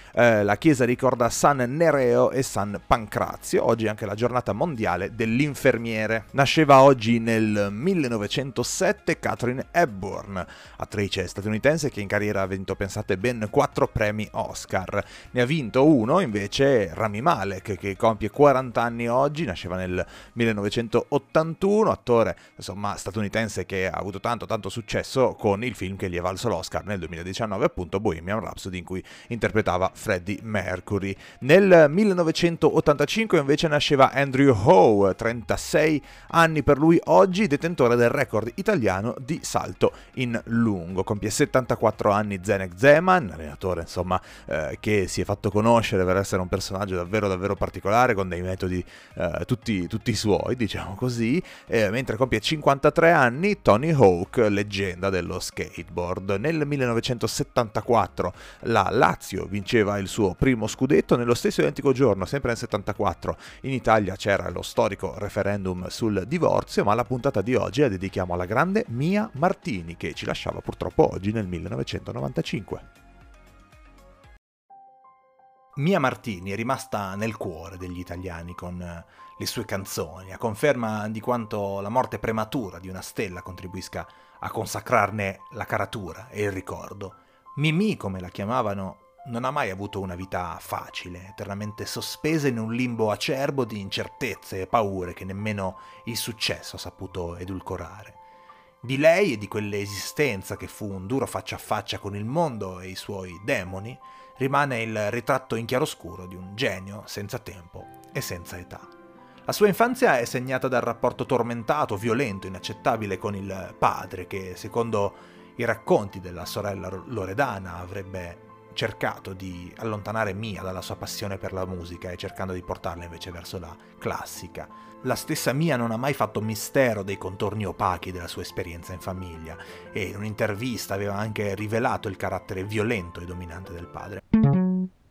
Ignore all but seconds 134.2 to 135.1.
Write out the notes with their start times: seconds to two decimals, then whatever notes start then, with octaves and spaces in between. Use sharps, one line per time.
134.33 A3
134.43 C#3
134.53 F#3